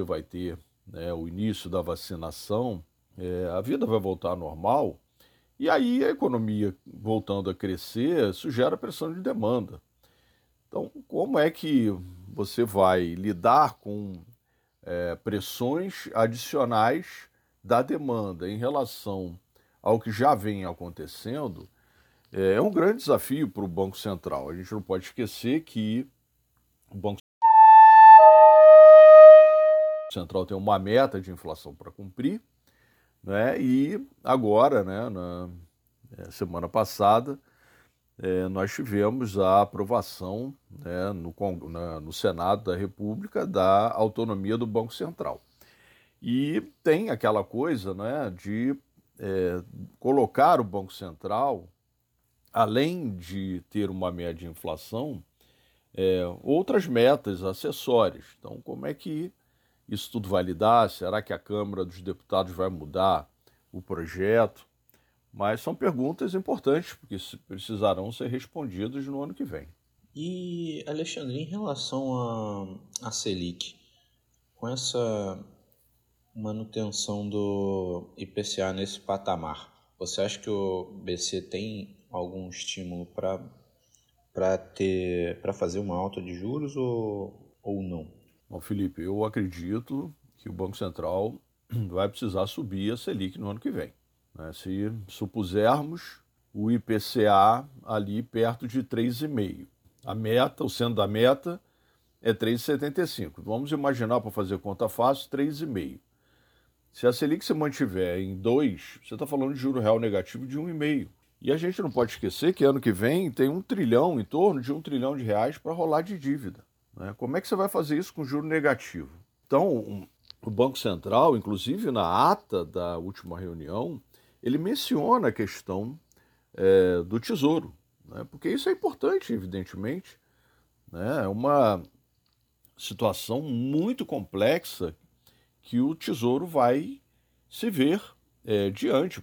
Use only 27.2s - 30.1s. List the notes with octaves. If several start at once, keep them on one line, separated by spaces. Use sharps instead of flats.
A5
D#5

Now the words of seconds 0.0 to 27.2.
vai ter né, o início da vacinação, é, a vida vai voltar ao normal e aí a economia voltando a crescer, isso gera pressão de demanda. Então, como é que você vai lidar com é, pressões adicionais da demanda em relação ao que já vem acontecendo? É, é um grande desafio para o Banco Central. A gente não pode esquecer que o Banco